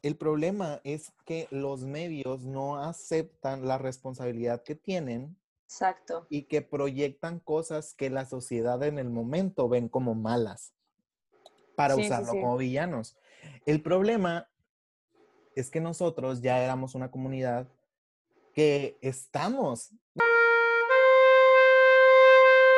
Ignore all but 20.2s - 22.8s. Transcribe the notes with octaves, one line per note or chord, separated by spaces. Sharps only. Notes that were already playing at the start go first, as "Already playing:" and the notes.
Already playing: A#4
C5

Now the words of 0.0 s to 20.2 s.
El problema es que los medios no aceptan la responsabilidad que tienen Exacto. y que proyectan cosas que la sociedad en el momento ven como malas para Sí, usarlo sí. como villanos. El problema es que nosotros ya éramos una comunidad que estamos,